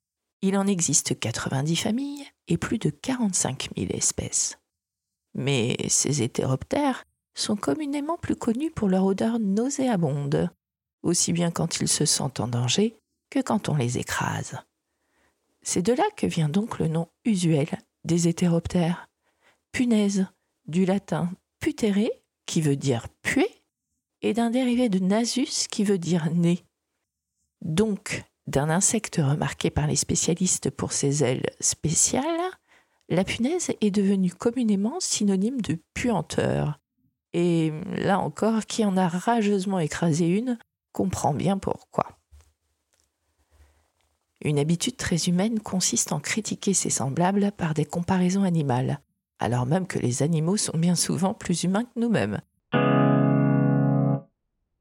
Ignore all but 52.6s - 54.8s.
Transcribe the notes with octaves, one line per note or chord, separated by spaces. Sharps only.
C#3 E3 G#3 B3